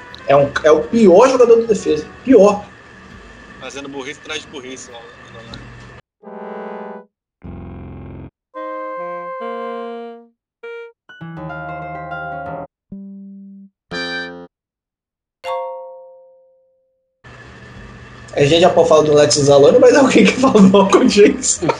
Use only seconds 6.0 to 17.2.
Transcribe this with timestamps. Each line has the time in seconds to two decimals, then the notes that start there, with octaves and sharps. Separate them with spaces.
6.24 F#3 G#3 A3 G4 A4 B4
7.44 F1 C2 F2
8.56 D#4 C5
8.99 F3
9.41 A#3
10.63 A#4
11.09 F#6
11.21 E3
11.37 D#2
11.49 F5
11.69 C5
11.82 C5
11.95 G4
12.11 F5
12.32 C#4
12.46 E1
12.92 G3
13.92 F2 F3 C4 D5 G5
15.44 C5 F5 A5 A#5 C#6